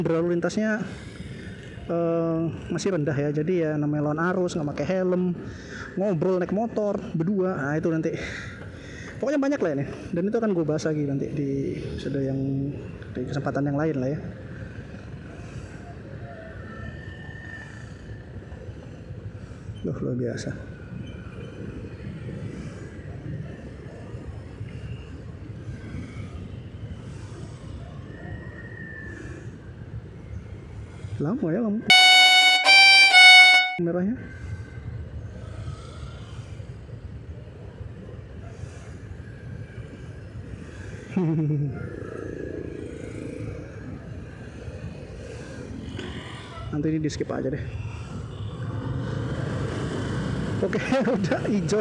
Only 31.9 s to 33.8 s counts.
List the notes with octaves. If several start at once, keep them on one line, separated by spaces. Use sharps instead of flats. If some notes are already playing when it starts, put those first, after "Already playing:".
Already playing: F#5
G5
F#5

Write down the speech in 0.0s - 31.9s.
berlalu lintasnya uh, masih rendah ya. Jadi ya namanya lawan arus nggak pakai helm ngobrol naik motor berdua. Nah itu nanti. Pokoknya banyak lah ini. Dan itu akan gue bahas lagi nanti di sudah yang di kesempatan yang lain lah ya Loh, luar biasa. Lama ya lampu